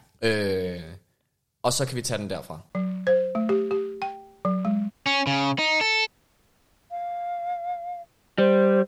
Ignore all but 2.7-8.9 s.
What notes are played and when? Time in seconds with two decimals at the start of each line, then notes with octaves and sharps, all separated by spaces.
2.75 F#3
3.07 C5
3.35 A3
3.49 G4
3.71 G4
4.02 G5
4.45 F#3
4.65 G#3
5.06 C#4
5.27 C#3
5.59 D#4
5.81 A4
6.91 F5
8.38 G3 C5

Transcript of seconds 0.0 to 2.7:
Øh, og så kan vi tage den derfra.